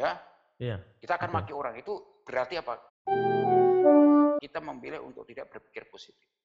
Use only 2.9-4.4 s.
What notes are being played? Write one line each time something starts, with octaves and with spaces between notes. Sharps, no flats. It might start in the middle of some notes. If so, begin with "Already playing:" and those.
E2 B2 A3 G4 G5
F#4 F#5
D4 D5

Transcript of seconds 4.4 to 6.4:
Kita memilih untuk tidak berpikir positif.